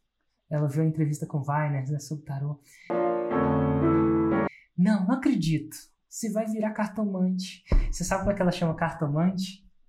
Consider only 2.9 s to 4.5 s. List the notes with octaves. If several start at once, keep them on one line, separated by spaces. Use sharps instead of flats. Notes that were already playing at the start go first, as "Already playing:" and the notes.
Already playing: F3 A#3 D4 F4 C#5
F2 D3 A3 C#4
E3 A3 E4
G3 A#3 C#4 G4 A#4